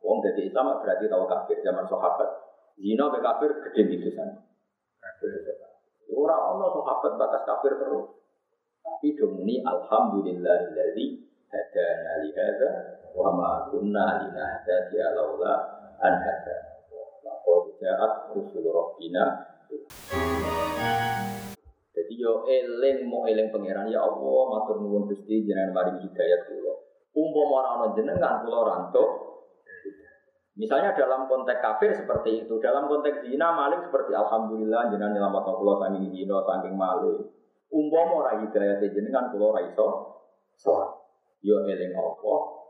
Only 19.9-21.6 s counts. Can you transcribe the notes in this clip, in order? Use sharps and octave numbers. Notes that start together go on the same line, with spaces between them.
E2 C4 G4 G#4 C#5 G#6
B3 D#4 C#5 D5 A#5
A#2 A#3 F#5 G5 A#5 G#6
G3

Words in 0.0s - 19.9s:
Wong jadi Islam berarti tau kafir zaman sahabat. Zina be kafir gede di dosane. Ora ono sahabat batas kafir terus. Tapi domini alhamdulillahilladzi hadana li hadza wa ma kunna linahtadiya laula an hadana. Ja'at rusul rabbina.